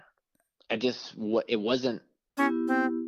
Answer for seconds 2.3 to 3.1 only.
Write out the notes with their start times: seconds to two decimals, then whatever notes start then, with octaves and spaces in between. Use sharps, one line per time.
2.37 B3 C#4 E4 G4
2.68 C4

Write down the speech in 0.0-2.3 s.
I just it wasn't